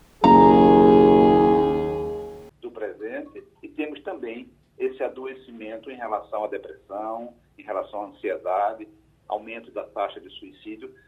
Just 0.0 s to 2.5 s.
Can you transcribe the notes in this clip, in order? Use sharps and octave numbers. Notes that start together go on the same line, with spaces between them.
F#1 D#2 G#4 A#5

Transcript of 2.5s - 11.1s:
do presente. E temos também esse adoecimento em relação à depressão, em relação à ansiedade, aumento da taxa de suicídio.